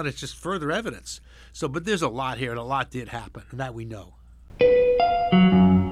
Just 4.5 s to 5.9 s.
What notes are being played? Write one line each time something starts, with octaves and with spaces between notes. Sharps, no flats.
B4
F5
F#3
F#2